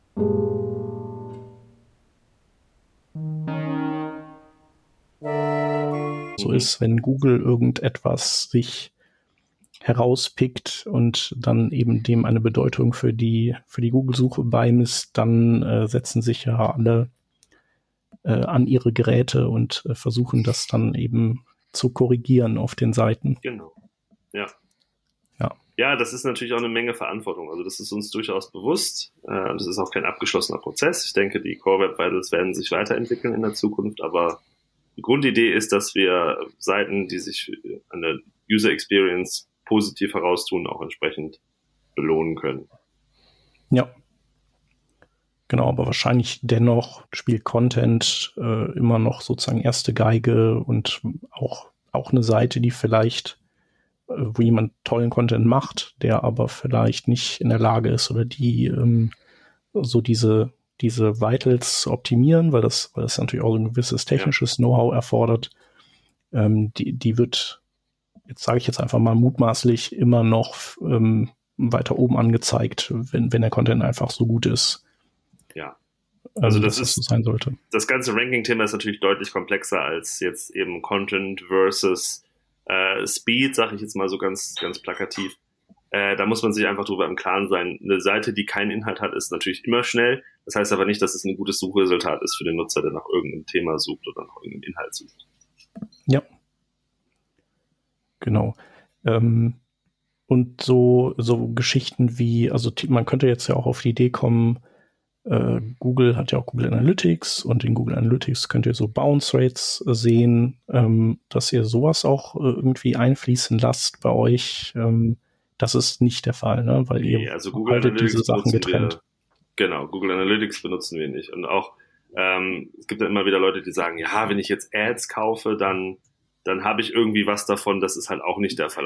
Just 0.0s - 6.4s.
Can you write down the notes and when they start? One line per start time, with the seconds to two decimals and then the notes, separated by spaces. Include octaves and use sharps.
0.17 G2 A#2 G#3
3.15 D#3
3.47 D#3 C#4
5.23 D3 A#4 D5 E5
5.91 F4 C#6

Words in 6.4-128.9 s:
so ist, wenn Google irgendetwas sich herauspickt und dann eben dem eine Bedeutung für die, für die Google-Suche beimisst, dann äh, setzen sich ja alle äh, an ihre Geräte und äh, versuchen das dann eben zu korrigieren auf den Seiten. Genau. Ja. Ja. Das ist natürlich auch eine Menge Verantwortung. Also das ist uns durchaus bewusst. Äh, das ist auch kein abgeschlossener Prozess. Ich denke, die Core Web Vitals werden sich weiterentwickeln in der Zukunft, aber die Grundidee ist, dass wir Seiten, die sich an der User Experience positiv heraustun, auch entsprechend belohnen können. Ja. Genau, aber wahrscheinlich dennoch spielt Content äh, immer noch sozusagen erste Geige und auch, auch eine Seite, die vielleicht, wo jemand tollen Content macht, der aber vielleicht nicht in der Lage ist oder die ähm, so diese, diese Vitals zu optimieren, weil das, weil das natürlich auch ein gewisses technisches. Know-how erfordert, ähm, die, die wird, jetzt sage ich jetzt einfach mal mutmaßlich, immer noch ähm, weiter oben angezeigt, wenn, wenn der Content einfach so gut ist. Ja. Also, also das ist so sein sollte. Das ganze Ranking-Thema ist natürlich deutlich komplexer als jetzt eben Content versus äh, Speed, sage ich jetzt mal so ganz, ganz plakativ. Äh, da muss man sich einfach drüber im Klaren sein. Eine Seite, die keinen Inhalt hat, ist natürlich immer schnell. Das heißt aber nicht, dass es ein gutes Suchresultat ist für den Nutzer, der nach irgendeinem Thema sucht oder nach irgendeinem Inhalt sucht. Ja. Genau. Ähm, und so, so Geschichten wie, also man könnte jetzt ja auch auf die Idee kommen, äh, Google hat ja auch Google Analytics und in Google Analytics könnt ihr so Bounce Rates sehen, ähm, dass ihr sowas auch äh, irgendwie einfließen lasst bei euch. Ähm, das ist nicht der Fall, ne? weil ihr nee, also Google haltet Analytics diese Sachen getrennt. Wir, genau, Google Analytics benutzen wir nicht. Und auch, ähm, es gibt ja immer wieder Leute, die sagen, ja, wenn ich jetzt Ads kaufe, dann dann habe ich irgendwie was davon. Das ist halt auch nicht der Fall.